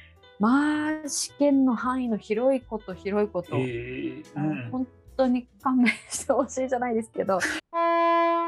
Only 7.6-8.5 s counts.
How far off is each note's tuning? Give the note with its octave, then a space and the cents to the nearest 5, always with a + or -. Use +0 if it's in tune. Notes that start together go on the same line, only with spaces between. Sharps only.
E4 +40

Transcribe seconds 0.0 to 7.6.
まあ、試験の範囲の広いこと広いこと、えーうん。本当に勘弁してほしいじゃないですけど、